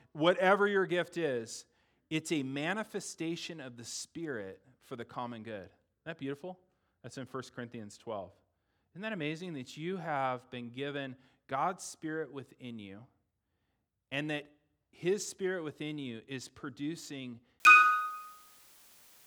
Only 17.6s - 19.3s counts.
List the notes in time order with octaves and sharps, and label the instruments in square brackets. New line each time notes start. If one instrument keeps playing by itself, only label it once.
[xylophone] D#6 F#6 D#7